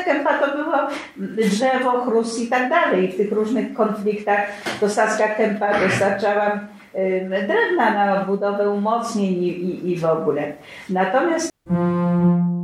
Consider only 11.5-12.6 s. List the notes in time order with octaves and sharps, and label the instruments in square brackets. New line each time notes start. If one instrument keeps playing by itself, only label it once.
[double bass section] F3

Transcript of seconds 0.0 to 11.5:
Kępa to było drzewo, chrust i tak dalej. W tych różnych konfliktach to Saska Kępa dostarczała drewna na budowę umocnień i, i, i w ogóle. Natomiast